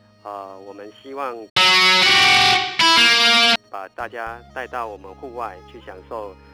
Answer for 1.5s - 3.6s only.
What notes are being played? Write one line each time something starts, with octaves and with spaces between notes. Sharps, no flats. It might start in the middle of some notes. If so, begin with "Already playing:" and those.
F#3
F#4 G4
E4
A#3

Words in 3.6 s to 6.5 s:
把大家带到我们户外去享受